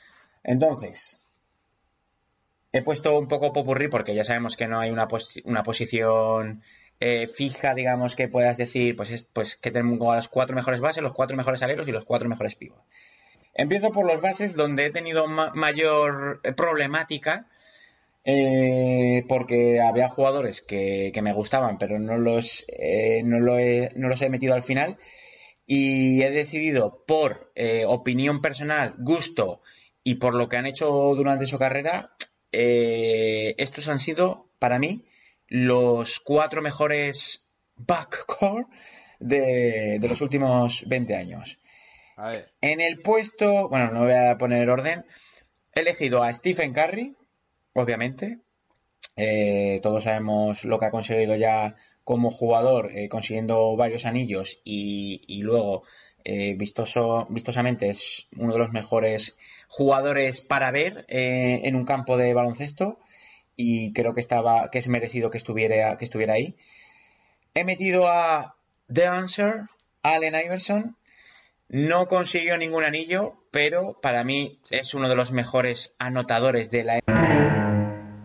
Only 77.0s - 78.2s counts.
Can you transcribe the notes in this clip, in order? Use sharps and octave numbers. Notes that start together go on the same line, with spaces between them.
A2
E3
D#3
D3
G#2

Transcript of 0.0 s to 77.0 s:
Entonces, he puesto un poco popurrí porque ya sabemos que no hay una, pos- una posición eh, fija, digamos, que puedas decir, pues, es, pues que tengo las cuatro mejores bases, los cuatro mejores aleros y los cuatro mejores pivos. Empiezo por los bases donde he tenido ma- mayor eh, problemática eh, porque había jugadores que, me gustaban, pero no los, eh, no, he, los he metido al final. Y he decidido, por opinión personal, gusto y por lo que han hecho durante su carrera, estos han sido, para mí, los cuatro mejores backcore de, de los últimos 20 años. A ver. En el puesto, bueno, no voy a poner orden, he elegido a Stephen Curry, obviamente. Eh, todos sabemos lo que ha conseguido ya como jugador, eh, consiguiendo varios anillos y, y luego, eh, vistoso, vistosamente, es uno de los mejores jugadores para ver en un campo de baloncesto y creo que estaba que es merecido que estuviera, que estuviera ahí. He metido a The Answer, Allen Iverson, no consiguió ningún anillo, pero para mí es uno de los mejores anotadores de la